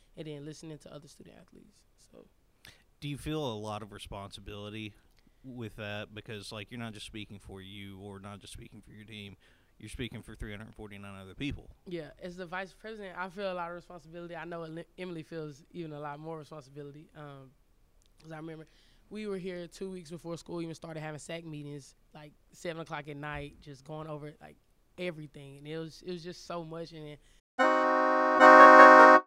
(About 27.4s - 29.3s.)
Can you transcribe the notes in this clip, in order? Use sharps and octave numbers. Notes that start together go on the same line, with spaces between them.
C4 D#4 F#4 F#5
C4 D#4 F#4 F#5
C#5
C#5
A#4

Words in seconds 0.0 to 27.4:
and then listening to other student athletes. So Do you feel a lot of responsibility with that? Because, like, you're not just speaking for you or not just speaking for your team, you're speaking for 349 other people. yeah, as the vice president, I feel a lot of responsibility. I know Emily feels even a lot more responsibility. Um, 'cause I remember we were here two weeks before school even started having SAC meetings, like seven o'clock at night, just going over like everything, and it was it was just so much, and then